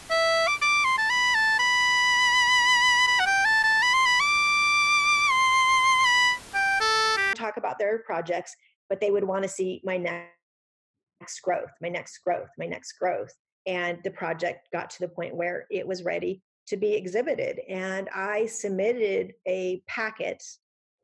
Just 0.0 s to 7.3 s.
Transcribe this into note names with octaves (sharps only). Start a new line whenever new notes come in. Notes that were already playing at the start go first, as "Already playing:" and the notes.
E5
D6
D6
C6
A5
B5
A5
B5
B5
F#5
G5
A5
A5
B5
C6
B5
D6
C6
B5
G5
A4
G4